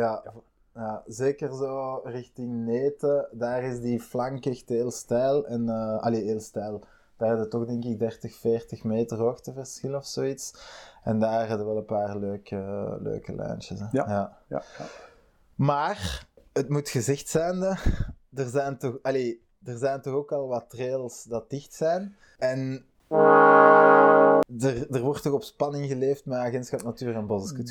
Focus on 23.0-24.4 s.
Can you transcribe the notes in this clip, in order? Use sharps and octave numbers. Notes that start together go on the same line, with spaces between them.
D#3 G#3 C#4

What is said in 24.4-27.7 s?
er, er wordt toch op spanning geleefd met Agentschap Natuur en Bos, als ik het